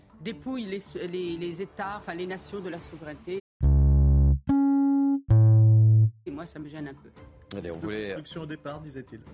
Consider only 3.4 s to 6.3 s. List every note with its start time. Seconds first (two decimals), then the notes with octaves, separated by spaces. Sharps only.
3.63 C#2
4.49 C#4
5.30 A2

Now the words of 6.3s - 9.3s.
Et moi, ça me gêne un peu. Allez, on voulait. au départ, disait-il.